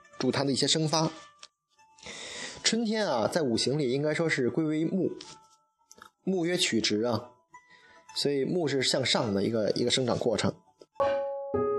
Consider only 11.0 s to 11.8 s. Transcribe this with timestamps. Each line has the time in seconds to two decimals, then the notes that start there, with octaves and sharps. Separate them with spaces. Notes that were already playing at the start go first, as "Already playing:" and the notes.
Already playing: C#5 G#5 C#6
11.54 G#4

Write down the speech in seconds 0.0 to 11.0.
助他的一些生发。春天啊，在五行里应该说是归为木，木曰曲直啊，所以木是向上的一个一个生长过程，